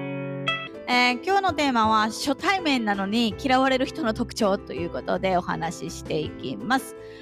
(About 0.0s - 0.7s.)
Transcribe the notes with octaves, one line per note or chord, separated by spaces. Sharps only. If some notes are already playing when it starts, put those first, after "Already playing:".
Already playing: C#3 F#3 C#4
E5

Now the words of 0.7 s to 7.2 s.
えー今日のテーマは初対面なのに嫌われる人の特徴ということでお話ししていきます。